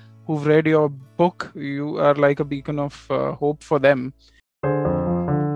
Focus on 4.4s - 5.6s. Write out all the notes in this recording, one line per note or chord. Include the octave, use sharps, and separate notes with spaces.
D3 G#4 C5
F2
F3
D3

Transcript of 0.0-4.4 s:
who've read your book. You are like a beacon of uh, hope for them